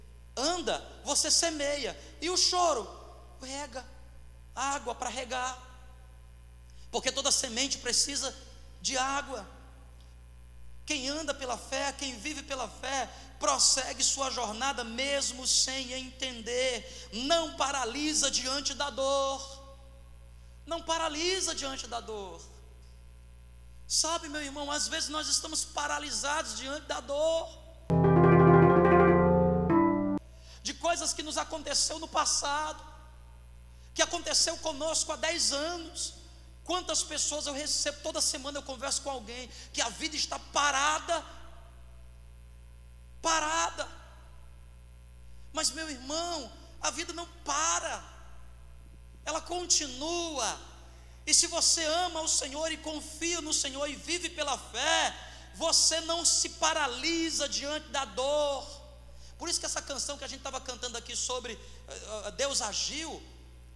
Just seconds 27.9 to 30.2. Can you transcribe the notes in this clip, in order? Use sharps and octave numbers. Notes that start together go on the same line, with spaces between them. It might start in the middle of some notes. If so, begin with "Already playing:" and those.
Already playing: F2 C3 E3
G4
F4
G4
F4
G4
F4
G4
F4
E2 D3 F3 G4
F4
G4
F4
G4
F4
A2 G3 D4 E4